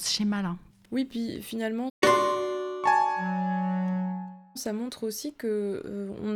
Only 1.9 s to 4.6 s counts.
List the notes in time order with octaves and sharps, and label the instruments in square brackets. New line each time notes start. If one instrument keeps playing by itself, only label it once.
[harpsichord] D4 [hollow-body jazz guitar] F#4 C6
[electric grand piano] G#5 A5 C#6
[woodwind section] F#3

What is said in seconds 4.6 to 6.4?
ça montre aussi que euh, on